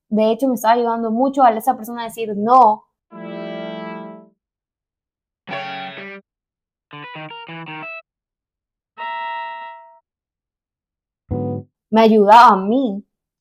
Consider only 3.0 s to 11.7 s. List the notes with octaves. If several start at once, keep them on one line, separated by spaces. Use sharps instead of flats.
F3 G3 A3 E4
C#3 F#3 A3 C#5 G5
G3
D3
B4
D#3
A#4
E3
D#3
E5
E5 A#5
G#2 D3 F#3 B3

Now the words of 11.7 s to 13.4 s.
me ayudaba a mí.